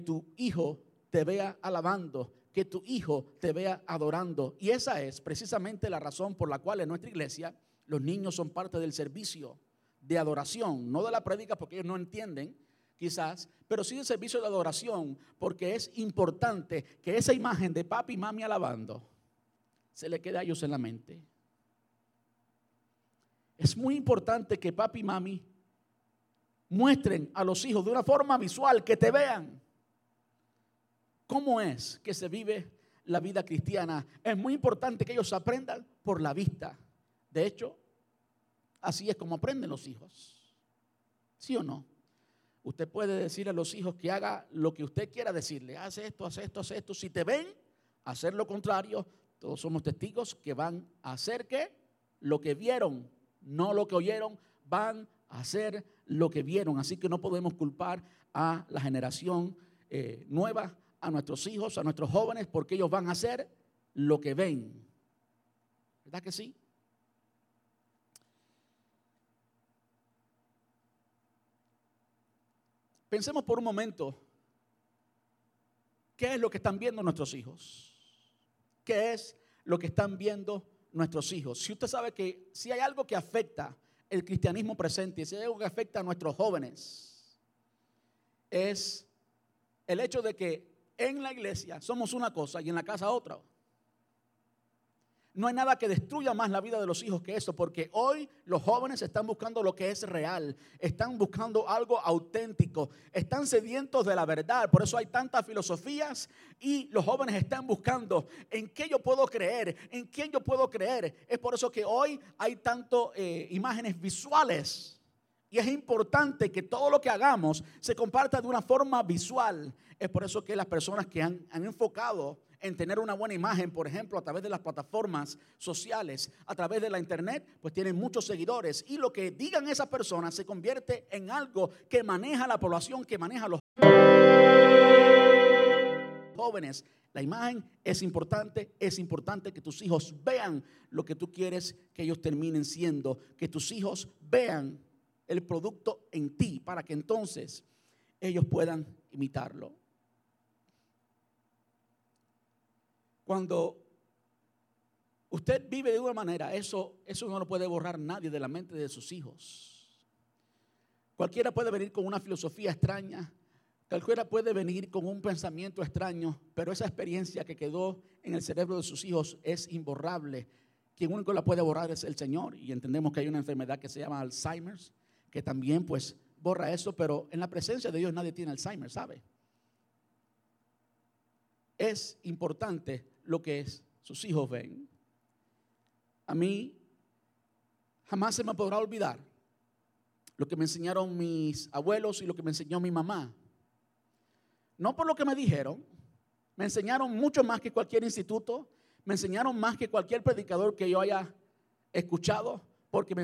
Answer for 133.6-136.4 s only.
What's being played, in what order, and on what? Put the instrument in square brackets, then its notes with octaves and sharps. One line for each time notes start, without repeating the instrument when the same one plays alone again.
[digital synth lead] D#3 [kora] G3 [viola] C4 [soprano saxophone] B4